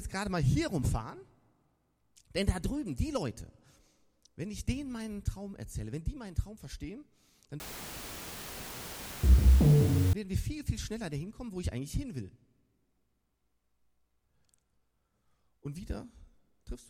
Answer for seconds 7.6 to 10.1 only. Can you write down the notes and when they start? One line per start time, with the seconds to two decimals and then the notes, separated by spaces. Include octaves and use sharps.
9.23 B1
9.38 C2
9.61 D3
9.81 F#2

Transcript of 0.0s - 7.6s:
jetzt gerade mal hier rumfahren, denn da drüben, die Leute, wenn ich denen meinen Traum erzähle, wenn die meinen Traum verstehen, dann